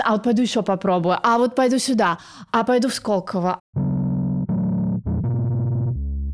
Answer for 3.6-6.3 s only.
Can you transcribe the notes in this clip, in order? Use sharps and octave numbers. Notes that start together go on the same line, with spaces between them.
C#3 F#3 B3
A#2 E3 F#3 A3
E2 A#2 F3 G#3
G#2 B2 A#3
C#2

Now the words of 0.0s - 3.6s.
А вот пойду еще попробую. А вот пойду сюда. А пойду в Сколково.